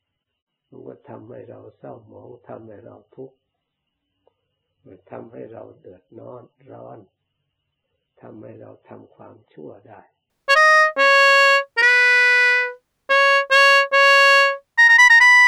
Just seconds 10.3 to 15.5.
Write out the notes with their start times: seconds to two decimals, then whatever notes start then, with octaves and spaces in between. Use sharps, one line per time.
10.49 C#5
10.56 D#5
10.98 C#5
11.77 A#4
11.82 B4
13.10 C#5
13.51 C#5
13.93 C#5
14.78 A#5
14.89 A#5
14.99 B5
15.10 A#5
15.21 B5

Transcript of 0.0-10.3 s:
มันก็ทำให้เราเศร้าหมองทำให้เราทุกข์มันทำให้เราเดือดร้อนร้อนทำให้เราทำความชั่วได้